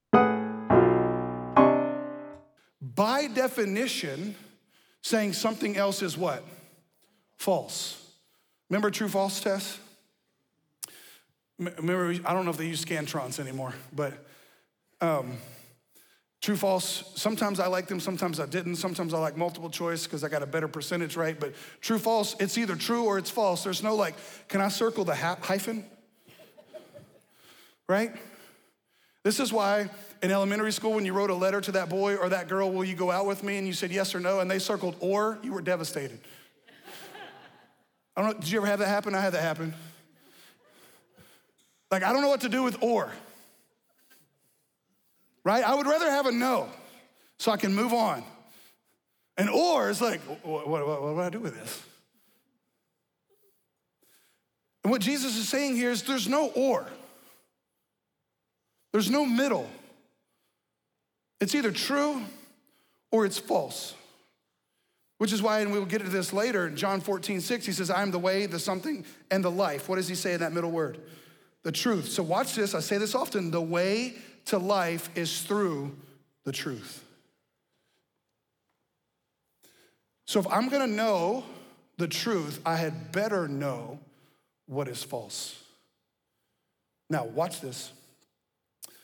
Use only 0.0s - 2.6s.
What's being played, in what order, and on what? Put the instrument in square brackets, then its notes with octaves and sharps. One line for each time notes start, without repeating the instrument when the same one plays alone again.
[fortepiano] A2 G#4 B4 F#5 D#6
B1 B2 F4
C3 D4 D#5 G#5 C6 C#6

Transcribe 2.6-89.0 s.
by definition, saying something else is what? False. Remember true false test? Remember, I don't know if they use Scantrons anymore, but um, true false, sometimes I like them, sometimes I didn't. Sometimes I like multiple choice because I got a better percentage rate. But true false, it's either true or it's false. There's no like, can I circle the hyphen? right? This is why in elementary school, when you wrote a letter to that boy or that girl, will you go out with me? And you said yes or no, and they circled or, you were devastated. I don't know, did you ever have that happen? I had that happen. Like, I don't know what to do with or. Right? I would rather have a no so I can move on. And or is like, what, what, what, what do I do with this? And what Jesus is saying here is there's no or. There's no middle. It's either true or it's false. Which is why, and we'll get into this later, in John 14, 6, he says, I am the way, the something, and the life. What does he say in that middle word? The truth. So watch this. I say this often. The way to life is through the truth. So if I'm gonna know the truth, I had better know what is false. Now, watch this.